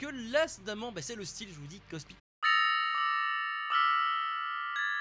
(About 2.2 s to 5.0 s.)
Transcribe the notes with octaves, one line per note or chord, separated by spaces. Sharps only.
D#6 E6 A6 A#6 C#7 F7
D6 E6
D6 E6 F6 B6
G#6 A6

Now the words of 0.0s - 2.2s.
que là, évidemment, bah, c'est le style. Je vous dis, Cosmic